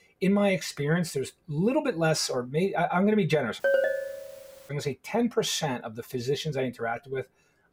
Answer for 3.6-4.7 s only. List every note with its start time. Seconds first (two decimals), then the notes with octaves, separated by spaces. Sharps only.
3.64 C#5
3.74 C5
3.84 D#5